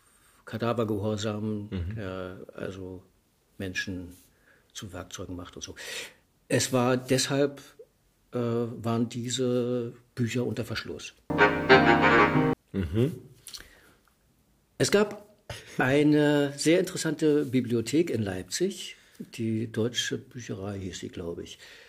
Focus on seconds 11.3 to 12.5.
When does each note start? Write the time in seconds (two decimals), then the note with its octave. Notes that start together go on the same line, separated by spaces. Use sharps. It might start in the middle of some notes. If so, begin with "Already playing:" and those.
Already playing: F2 D#3 A#3 D4
11.38 G#2
11.69 F2 C3 D#3 A#3 D4
11.85 A#2
12.01 G#2
12.10 A#2
12.17 G#2
12.34 C3 D#3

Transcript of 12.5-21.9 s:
Mhm. Es gab eine sehr interessante Bibliothek in Leipzig, die Deutsche Bücherei hieß sie, glaube ich,